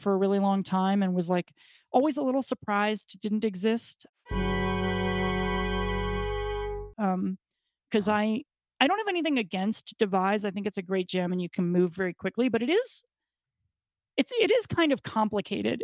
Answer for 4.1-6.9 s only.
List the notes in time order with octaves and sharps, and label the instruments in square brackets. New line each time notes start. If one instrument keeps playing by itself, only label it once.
[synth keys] G1 [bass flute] F#3 [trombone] G#4 [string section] B4 C#6 G6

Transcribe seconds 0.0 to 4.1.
for a really long time and was like always a little surprised it didn't exist.